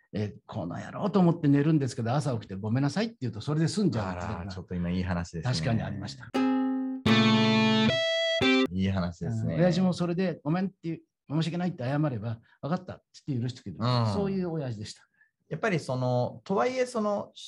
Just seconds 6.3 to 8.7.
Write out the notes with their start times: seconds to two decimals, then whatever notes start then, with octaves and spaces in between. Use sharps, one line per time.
6.34 C4 G#4
7.06 A#2 C#3 A3
7.90 E5
8.42 C4 G4 C5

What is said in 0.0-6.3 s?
えーこの野郎と思って寝るんですけど、朝起きてごめんなさいって言うと、それで済んじゃあうんですよら、ちょっと今いい話ですね。確かにありました。